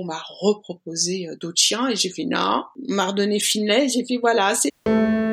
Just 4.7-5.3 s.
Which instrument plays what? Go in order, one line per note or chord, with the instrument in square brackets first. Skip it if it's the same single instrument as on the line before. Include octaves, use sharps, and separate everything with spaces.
[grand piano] A3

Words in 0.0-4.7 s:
m'a reproposé euh, d'autres chiens et j'ai fait non. On m'a redonné Finlay, j'ai fait voilà, c'est